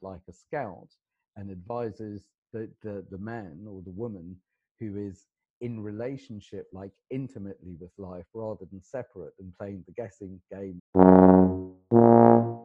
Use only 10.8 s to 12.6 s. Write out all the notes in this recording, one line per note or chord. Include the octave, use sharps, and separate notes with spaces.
F#2
A#2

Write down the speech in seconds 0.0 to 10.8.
like a scout and advises the, the, the man or the woman who is in relationship, like intimately with life, rather than separate and playing the guessing game